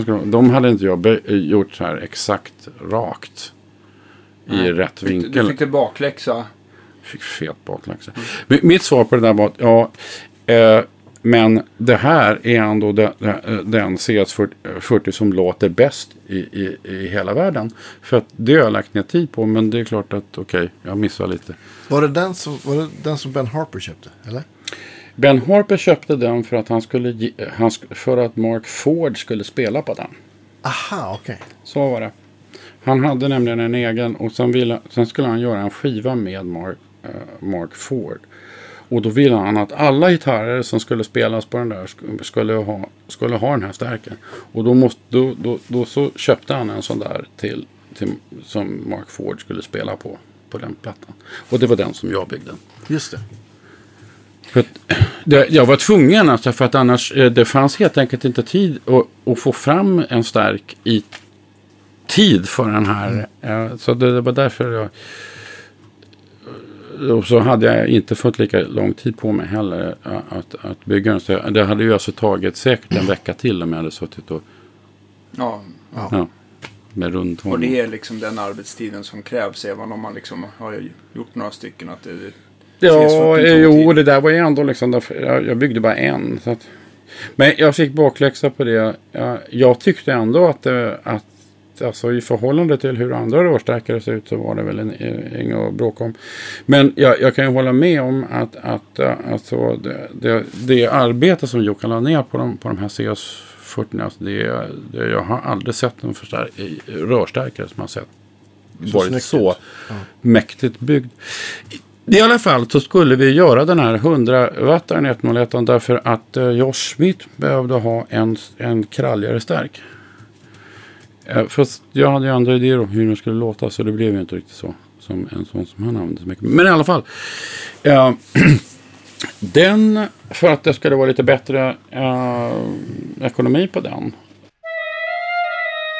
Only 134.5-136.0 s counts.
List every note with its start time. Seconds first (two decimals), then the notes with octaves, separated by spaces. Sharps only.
134.64 E5
134.78 D#5
134.92 E5
135.07 F5
135.44 D#5
135.50 E5
135.65 D#5